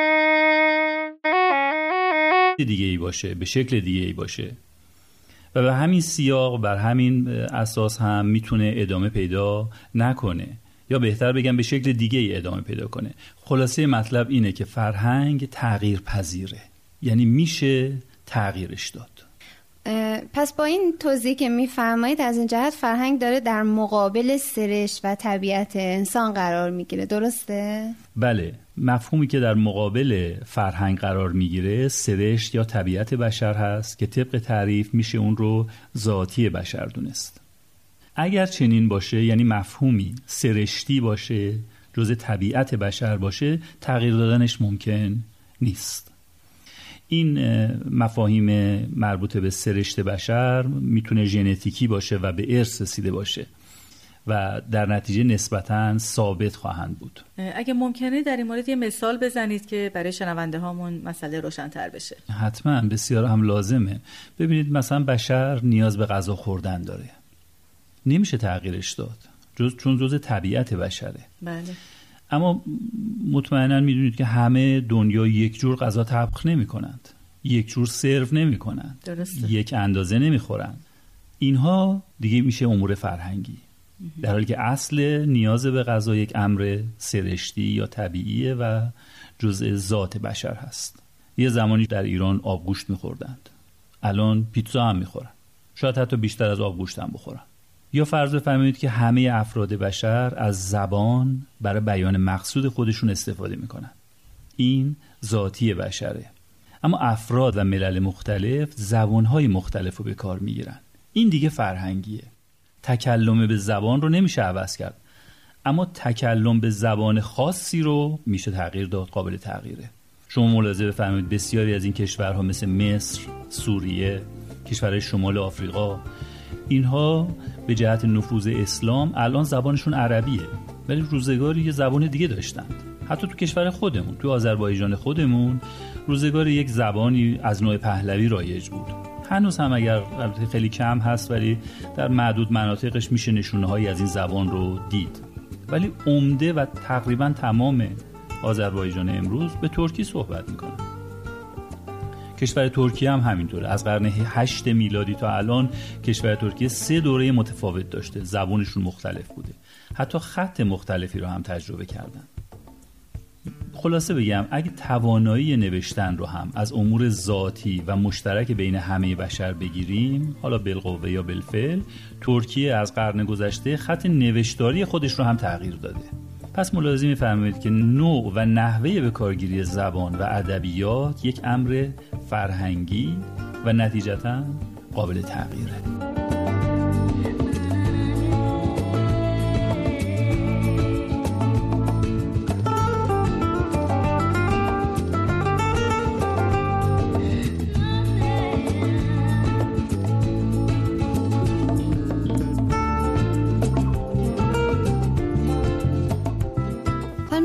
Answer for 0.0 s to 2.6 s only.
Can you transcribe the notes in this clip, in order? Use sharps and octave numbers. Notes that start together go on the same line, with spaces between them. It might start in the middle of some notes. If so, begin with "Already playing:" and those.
Already playing: D#4
D#4
F#4
C#4
D#4
F#4
D#4
F#4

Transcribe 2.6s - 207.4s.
دیگه ای باشه به شکل دیگه ای باشه. و به همین سیاق بر همین اساس هم می‌تونه ادامه پیدا نکنه. یا بهتر بگم به شکل دیگه ای ادامه پیدا کنه. خلاصه مطلب اینه که فرهنگ تغییر پذیره یعنی میشه تغییرش داد. پس با این توضیح که میفرمایید از این جهت فرهنگ داره در مقابل سرش و طبیعت انسان قرار می‌گیره. درسته؟ بله. مفهومی که در مقابل فرهنگ قرار می‌گیره سرشت یا طبیعت بشر هست که طبق تعریف میشه اون رو ذاتی بشر دونست. اگر چنین باشه یعنی مفهومی سرشتی باشه جز طبیعت بشر باشه تغییر دادنش ممکن نیست. این مفاهیم مربوط به سرشت بشر می‌تونه ژنتیکی باشه و به ارث رسیده باشه و در نتیجه نسبتا ثابت خواهند بود. اگه ممکنه در این مورد یه مثال بزنید که برای شنونده هامون مسئله روشنتر بشه. حتما بسیار هم لازمه. ببینید مثلا بشر نیاز به غذا خوردن داره. نمیشه تغییرش داد. جز چون جز طبیعت بشره. بله. اما مطمئنا می‌دونید که همه دنیا یک جور غذا طبخ نمی کنند یک جور سرو نمی کنند یک اندازه نمی خورند اینها دیگه میشه امور فرهنگی. در حالی که اصل نیاز به غذا یک امر سرشتی یا طبیعیه و جزء ذات بشر هست. یه زمانی در ایران آبگوشت میخوردند. الان پیتزا هم می‌خورن. شاید حتی بیشتر از آبگوشت هم بخورن. یا فرض بفرمایید که همه افراد بشر از زبان برای بیان مقصود خودشون استفاده می‌کنن. این ذاتی بشره. اما افراد و ملل مختلف زبانهای مختلف رو به کار می‌گیرن. این دیگه فرهنگیه. تکلم به زبان رو نمیشه عوض کرد. اما تکلم به زبان خاصی رو میشه تغییر داد قابل تغییره. شما ملاحظه بفرمایید بسیاری از این کشورها مثل مصر، سوریه، کشورهای شمال آفریقا اینها به جهت نفوذ اسلام الان زبانشون عربیه ولی روزگاری یه زبان دیگه داشتند. حتی تو کشور خودمون تو آذربایجان خودمون روزگاری یک زبانی از نوع پهلوی رایج بود. هنوز هم اگر خیلی کم هست ولی در معدود مناطقش میشه نشونه از این زبان رو دید. ولی عمده و تقریبا تمام آذربایجان امروز به ترکی صحبت می‌کنن. کشور ترکیه هم همینطوره. از قرن هشت میلادی تا الان کشور ترکیه سه دوره متفاوت داشته. زبانشون مختلف بوده. حتی خط مختلفی رو هم تجربه کردن. خلاصه بگم اگه توانایی نوشتن رو هم از امور ذاتی و مشترک بین همه بشر بگیریم حالا بالقوه یا بالفعل ترکیه از قرن گذشته خط نوشتاری خودش رو هم تغییر داده. پس ملاحظه میفرمایید که نوع و نحوه به کارگیری زبان و ادبیات یک امر فرهنگی و نتیجتا قابل تغییره